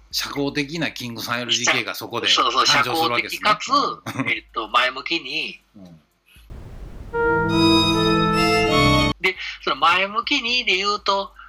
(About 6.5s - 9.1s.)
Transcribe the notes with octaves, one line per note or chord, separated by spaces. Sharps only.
G#2 E3 A#4
E4 D#6
A4
F5 E7
C2 A3 D4 D#5 C#6